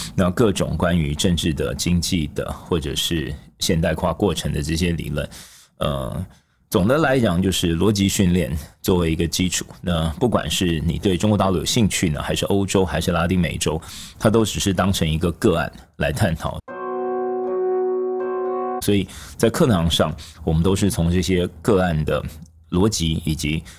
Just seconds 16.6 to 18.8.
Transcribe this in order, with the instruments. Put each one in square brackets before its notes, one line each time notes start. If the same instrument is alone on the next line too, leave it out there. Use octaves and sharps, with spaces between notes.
[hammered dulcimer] B2 F#3 C5
B2 F#3
B2 F#3 C5
F#4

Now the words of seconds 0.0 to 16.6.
那各种关于政治的、经济的，或者是现代化过程的这些理论，呃。总的来讲，就是逻辑训练作为一个基础。那不管是你对中国大陆有兴趣呢，还是欧洲，还是拉丁美洲，它都只是当成一个个案来探讨。